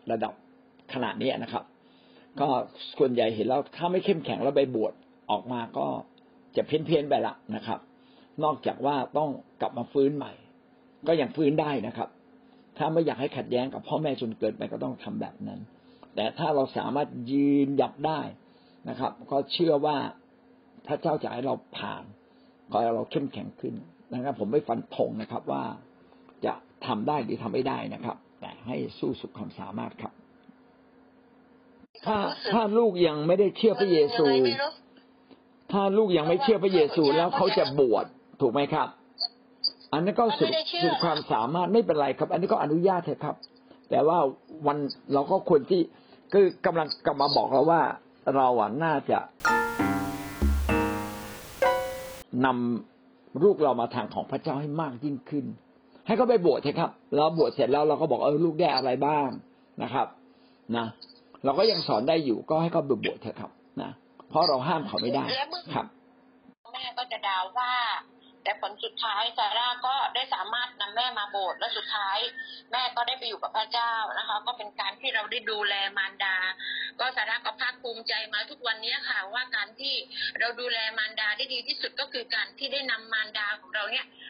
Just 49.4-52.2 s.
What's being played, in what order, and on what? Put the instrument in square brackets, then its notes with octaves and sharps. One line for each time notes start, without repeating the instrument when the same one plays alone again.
[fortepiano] A#3 A5 D#6 [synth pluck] F6 A6
[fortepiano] G2 C#3
[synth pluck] C#2
[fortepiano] G#2 A#3 [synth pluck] E7
[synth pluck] C5 [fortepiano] C#5 F#5 B5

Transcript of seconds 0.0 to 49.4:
ระดับขนาดนี้นะครับก็ส่วนใหญ่เห็นแล้วถ้าไม่เข้มแข็งแล้วไปบวชออกมาก็จะเพี้ยนเพียนไปละนะครับนอกจากว่าต้องกลับมาฟื้นใหม่ก็ยังฟื้นได้นะครับถ้าไม่อยากให้ขัดแย้งกับพ่อแม่จนเกินไปก็ต้องทำแบบนั้นแต่ถ้าเราสามารถยืนหยัดได้นะครับ ก็เชื่อว่าพระเจ้าจะให้เราผ่านขอให้เราเข้มแข็งขึ้นนะครับ ผมไม่ฟันธงนะครับว่าจะทำได้หรือทำไม่ได้นะครับ แต่ให้สู้สุดความสามารถครับถ้าถ้าลูกยังไม่ได้เชื่อพระเยซูถ้าลูกยังไม่เชื่อพระเยซูแล้วเขาจะบวชถูกไหมครับอันนั้นก็สุดมันไม่ได้เชื่อสุดความสามารถไม่เป็นไรครับ อันนี้ก็อนุญาตเถอะครับแต่ว่าวันเราก็ควรที่คือกำลังกลับมาบอกเราว่าเราอะน่าจะ